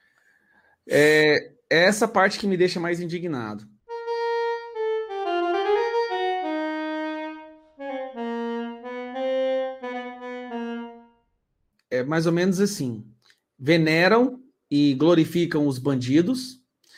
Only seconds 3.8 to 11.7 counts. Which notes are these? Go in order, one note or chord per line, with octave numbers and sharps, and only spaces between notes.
A#4
A#4
A4
G4
F4
F4
G4
G#4
A#4
A#4
F#4
D#4
C#4
C4
A#3
B3
C4
B3
B3
B3
A#3